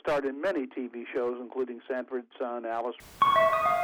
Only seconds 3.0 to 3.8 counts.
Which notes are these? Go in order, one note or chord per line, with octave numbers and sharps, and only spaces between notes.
C#6
E5
D#6
F5